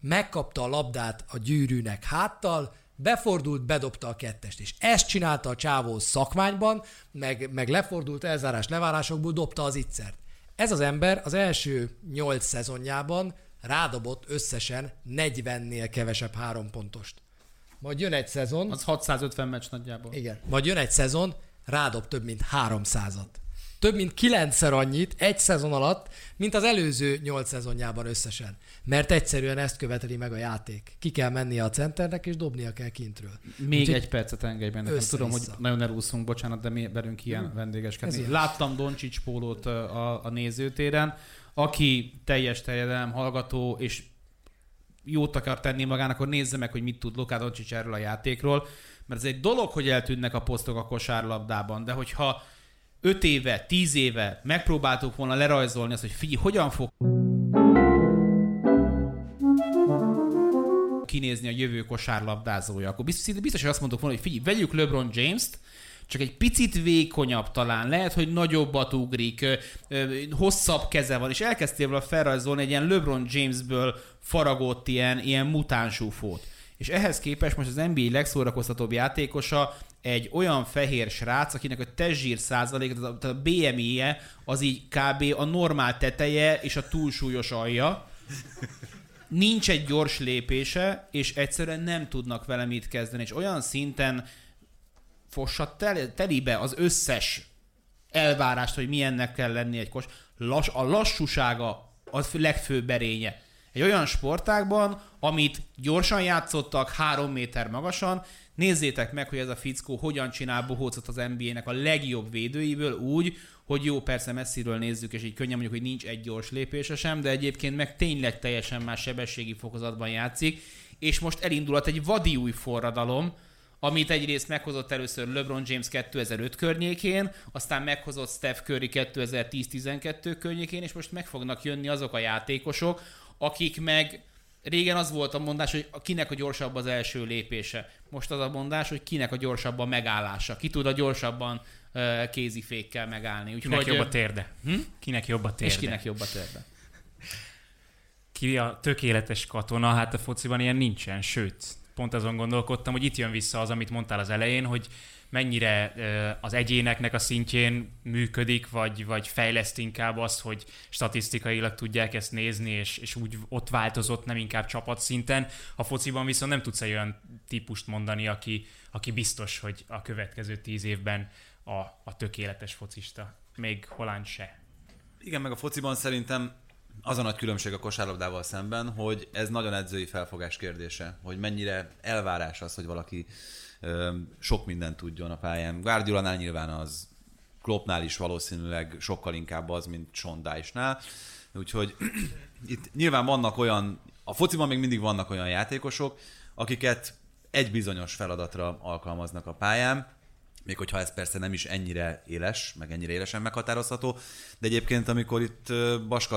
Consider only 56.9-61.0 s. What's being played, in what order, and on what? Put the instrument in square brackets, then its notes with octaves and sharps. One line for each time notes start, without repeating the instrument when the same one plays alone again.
[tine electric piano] B2 F#3
G#3 A3 C#4 G4 A4
C2 C4 F4 A#4 F#5 B6
E3 G#3
A#3 C#4 G4 B4 E5
C2
[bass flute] C#4
E5
F4
D3
A3
D#4
F4
C4
F#4
C4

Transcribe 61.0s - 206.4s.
kinézni a jövő kosárlabdázója, akkor biztos, biztos hogy azt mondtuk volna, hogy figyelj, vegyük LeBron James-t, csak egy picit vékonyabb talán, lehet, hogy nagyobbat ugrik, hosszabb keze van, és elkezdtél volna felrajzolni egy ilyen LeBron Jamesből faragott ilyen, ilyen mutánsúfót. És ehhez képest most az NBA legszórakoztatóbb játékosa egy olyan fehér srác, akinek a testzsír százalék, tehát a BMI-je az így kb. a normál teteje és a túlsúlyos alja. Nincs egy gyors lépése, és egyszerűen nem tudnak vele mit kezdeni, és olyan szinten fossa tel- telibe az összes elvárást, hogy milyennek kell lenni egy kos. Lass, a lassúsága az legfőbb erénye egy olyan sportágban, amit gyorsan játszottak, három méter magasan, nézzétek meg, hogy ez a fickó hogyan csinál bohócot az NBA-nek a legjobb védőiből úgy, hogy jó, persze messziről nézzük, és így könnyen mondjuk, hogy nincs egy gyors lépése sem, de egyébként meg tényleg teljesen más sebességi fokozatban játszik, és most elindulhat egy vadi új forradalom, amit egyrészt meghozott először LeBron James 2005 környékén, aztán meghozott Steph Curry 2010-12 környékén, és most meg fognak jönni azok a játékosok, akik meg Régen az volt a mondás, hogy kinek a gyorsabb az első lépése. Most az a mondás, hogy kinek a gyorsabb a megállása. Ki tud a gyorsabban uh, kézifékkel megállni. Úgyhogy, kinek jobb a térde. Hm? Kinek jobb a térde. És kinek jobb a térde. Ki a tökéletes katona, hát a fociban ilyen nincsen, sőt, pont azon gondolkodtam, hogy itt jön vissza az, amit mondtál az elején, hogy mennyire az egyéneknek a szintjén működik, vagy, vagy fejleszt inkább azt, hogy statisztikailag tudják ezt nézni, és, és úgy ott változott, nem inkább csapatszinten. A fociban viszont nem tudsz egy olyan típust mondani, aki, aki biztos, hogy a következő tíz évben a, a tökéletes focista. Még Holland se. Igen, meg a fociban szerintem az a nagy különbség a kosárlabdával szemben, hogy ez nagyon edzői felfogás kérdése, hogy mennyire elvárás az, hogy valaki ö, sok mindent tudjon a pályán. Guardiolánál nyilván az, Kloppnál is valószínűleg sokkal inkább az, mint Sean Dyche-nál. Úgyhogy itt nyilván vannak olyan, a fociban még mindig vannak olyan játékosok, akiket egy bizonyos feladatra alkalmaznak a pályán, még hogyha ez persze nem is ennyire éles, meg ennyire élesen meghatározható, de egyébként amikor itt Baska